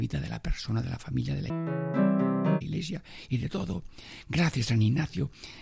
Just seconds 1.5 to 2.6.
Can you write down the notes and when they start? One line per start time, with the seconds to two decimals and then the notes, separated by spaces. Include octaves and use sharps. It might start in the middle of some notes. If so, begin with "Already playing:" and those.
Already playing: E3 E4
1.67 C#3
1.94 E3 G3 C4 E4
2.19 C3
2.44 D#3 F#3